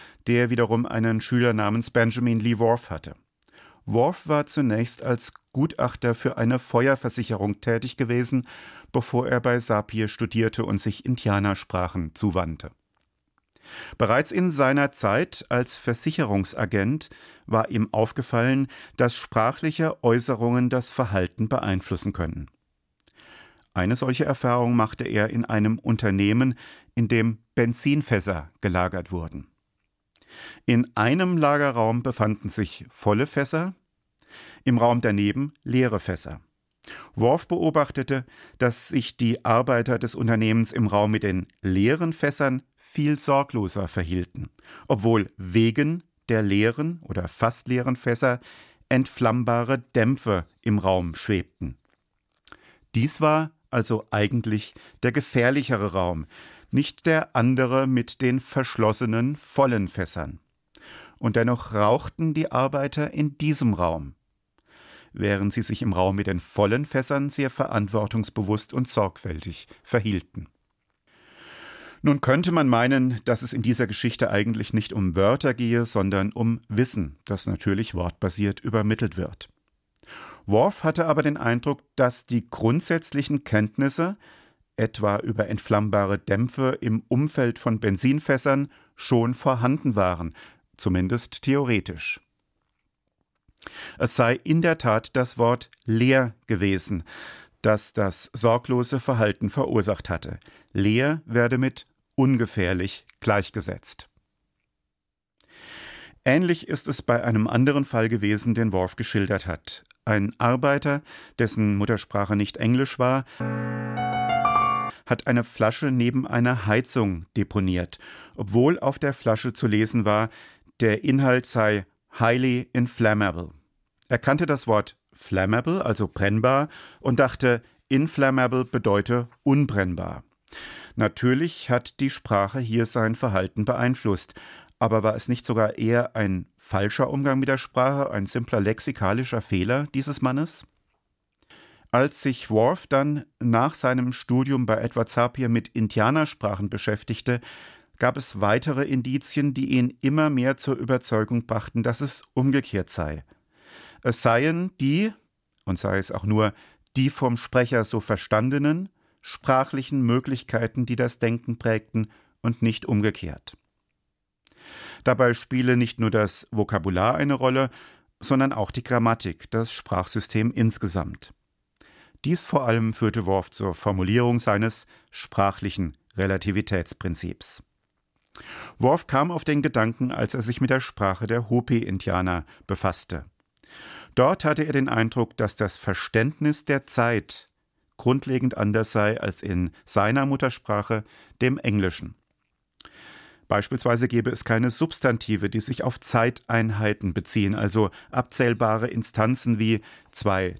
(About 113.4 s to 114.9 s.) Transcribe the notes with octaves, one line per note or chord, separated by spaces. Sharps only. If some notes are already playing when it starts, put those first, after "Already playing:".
Already playing: B2 A3 C#4
F#5
F#5
F5
D6
D6
C#6